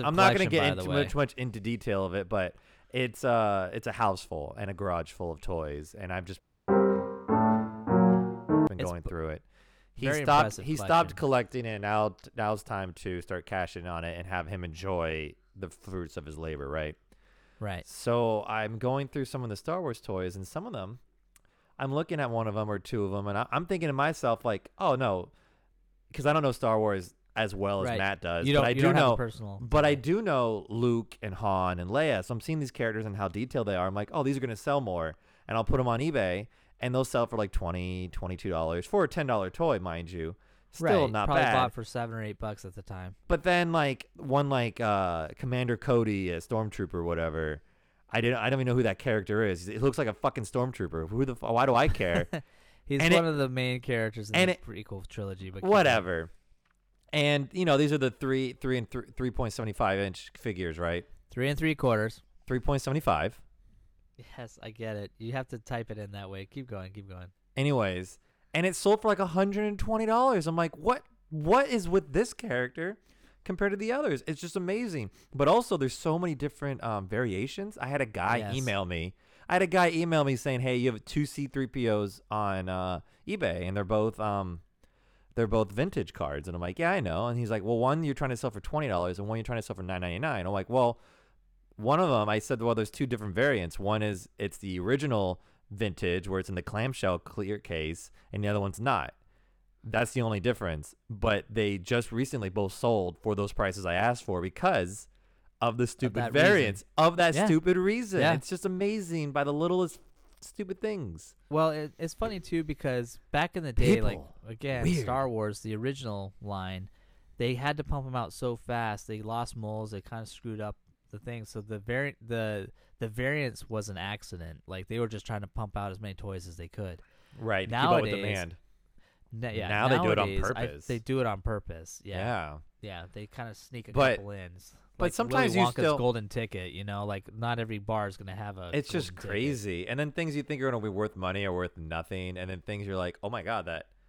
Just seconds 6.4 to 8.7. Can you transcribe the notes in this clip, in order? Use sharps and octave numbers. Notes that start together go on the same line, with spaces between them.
G3 C4 G4 A#4
A2 A3 D4 A4
A#2 F#3 A#3
D#3 A3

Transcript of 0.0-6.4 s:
I'm not gonna get into the too way. much, much into detail of it, but it's uh it's a house full and a garage full of toys, and I've just